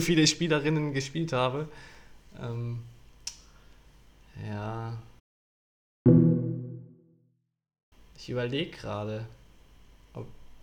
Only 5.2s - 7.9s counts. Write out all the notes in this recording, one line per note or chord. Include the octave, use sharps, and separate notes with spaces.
B2 E3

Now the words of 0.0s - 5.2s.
viele Spielerinnen gespielt habe. Ähm, ja,